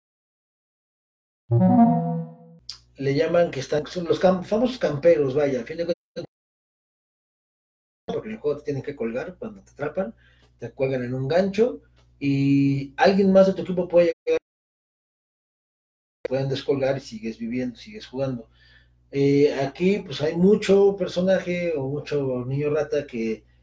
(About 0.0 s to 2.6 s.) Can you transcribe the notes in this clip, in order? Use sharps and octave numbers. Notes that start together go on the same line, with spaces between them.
A#2
F#3
B3
A#3
E3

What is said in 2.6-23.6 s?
le llaman que están, son los famosos camperos, vaya, a fin de porque en el juego te tienen que colgar cuando te atrapan, te cuelgan en un gancho y alguien más de tu equipo puede llegar, pueden descolgar y sigues viviendo, sigues jugando. Eh, aquí pues hay mucho personaje o mucho niño rata que